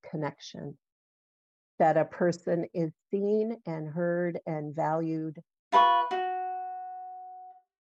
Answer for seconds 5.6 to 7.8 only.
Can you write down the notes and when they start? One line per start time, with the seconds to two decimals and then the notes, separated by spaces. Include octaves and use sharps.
5.72 F4 B4 A5 C#6
6.11 F#4